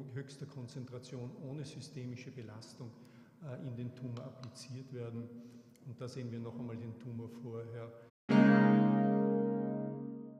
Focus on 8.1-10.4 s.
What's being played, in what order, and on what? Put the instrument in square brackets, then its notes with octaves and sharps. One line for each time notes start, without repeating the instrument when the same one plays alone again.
[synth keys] C#3 G#3 A#3 D#4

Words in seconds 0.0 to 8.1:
höchster Konzentration ohne systemische Belastung äh, in den Tumor appliziert werden. Und da sehen wir noch einmal den Tumor vorher